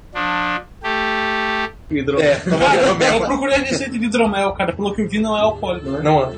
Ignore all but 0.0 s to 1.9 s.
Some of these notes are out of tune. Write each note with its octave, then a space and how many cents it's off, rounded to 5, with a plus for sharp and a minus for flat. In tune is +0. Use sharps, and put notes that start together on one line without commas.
F3 +35 D4 +15
A3 +0 G4 +0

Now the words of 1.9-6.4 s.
Hidro... É, tomar eu hidromel. procurei a receita de hidromel, cara. Pelo que eu vi, não é alcoólico. Né? Não, é.